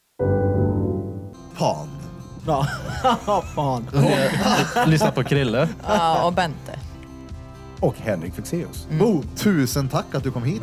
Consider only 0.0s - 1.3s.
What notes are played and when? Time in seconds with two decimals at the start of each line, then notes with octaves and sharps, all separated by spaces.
0.19 G1 F#2 D3 G3 G4 B4
0.54 A1 G2 D3 F#3